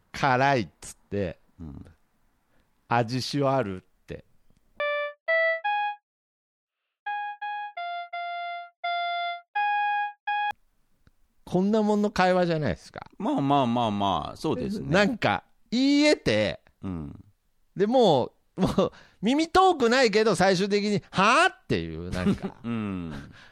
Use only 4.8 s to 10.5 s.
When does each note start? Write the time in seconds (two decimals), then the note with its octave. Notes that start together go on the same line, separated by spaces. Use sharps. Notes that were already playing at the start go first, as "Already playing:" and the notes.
Already playing: D5
5.28 E5
5.64 G#5
7.06 G#5
7.42 G#5
7.77 F5
8.13 F5
8.84 F5
9.56 G#5
10.28 G#5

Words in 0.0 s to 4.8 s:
辛いっつって、うん。味塩あるって。